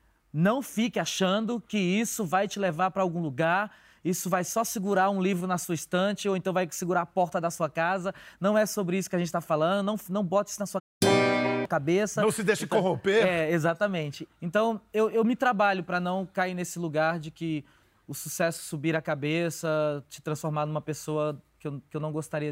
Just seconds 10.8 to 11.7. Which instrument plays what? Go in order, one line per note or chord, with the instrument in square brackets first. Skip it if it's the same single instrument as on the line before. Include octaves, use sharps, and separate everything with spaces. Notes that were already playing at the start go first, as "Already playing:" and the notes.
[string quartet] B2 G3 [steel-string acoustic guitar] D#4 G4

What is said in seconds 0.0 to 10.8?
não fique achando que isso vai te levar para algum lugar isso vai só segurar um livro na sua estante ou então vai segurar a porta da sua casa. Não é sobre isso que a gente está falando, não, não bote isso na sua